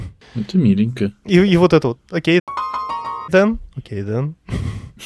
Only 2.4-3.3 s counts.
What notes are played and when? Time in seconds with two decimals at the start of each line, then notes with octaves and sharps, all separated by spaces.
2.48 C#6
2.57 C6 D#6
2.74 C6 D#6
2.89 A#5 C#6
3.05 A#5 C#6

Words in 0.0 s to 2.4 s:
Это миленько. И, и вот это вот. Окей,